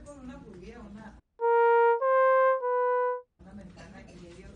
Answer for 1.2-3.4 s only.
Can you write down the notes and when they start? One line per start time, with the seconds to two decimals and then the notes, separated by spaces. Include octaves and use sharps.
1.42 A#4
2.02 C5
2.63 B4